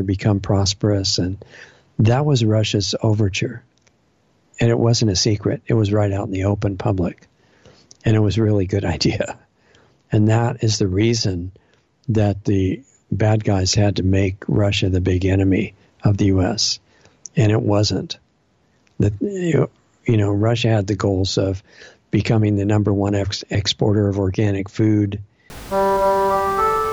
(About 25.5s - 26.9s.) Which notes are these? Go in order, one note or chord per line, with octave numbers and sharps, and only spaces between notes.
G3
G3
G4
A4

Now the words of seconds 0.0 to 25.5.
become prosperous. And that was Russia's overture, and it wasn't a secret. It was right out in the open public, and it was a really good idea. And that is the reason that the bad guys had to make Russia the big enemy of the U.S and it wasn't. That you know, Russia had the goals of becoming the number one ex- exporter of organic food,